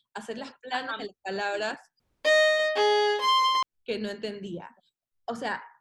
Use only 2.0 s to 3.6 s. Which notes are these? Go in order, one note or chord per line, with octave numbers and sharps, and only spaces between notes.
D#5
G#4
C6